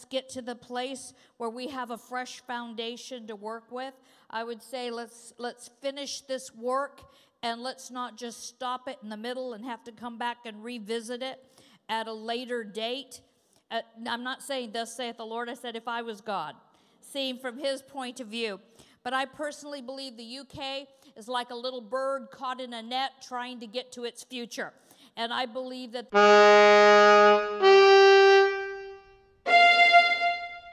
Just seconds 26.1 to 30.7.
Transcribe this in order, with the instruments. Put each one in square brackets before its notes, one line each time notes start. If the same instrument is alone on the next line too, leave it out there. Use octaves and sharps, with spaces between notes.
[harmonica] G#3
G4
[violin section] F5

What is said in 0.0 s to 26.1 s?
get to the place where we have a fresh foundation to work with. I would say let's let's finish this work and let's not just stop it in the middle and have to come back and revisit it at a later date. Uh, I'm not saying thus saith the Lord. I said if I was God, seeing from his point of view. But I personally believe the UK is like a little bird caught in a net trying to get to its future. And I believe that